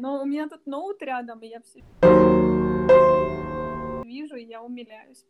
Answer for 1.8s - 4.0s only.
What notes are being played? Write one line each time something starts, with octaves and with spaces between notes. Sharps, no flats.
D#2 D#3 F#3 C5
C5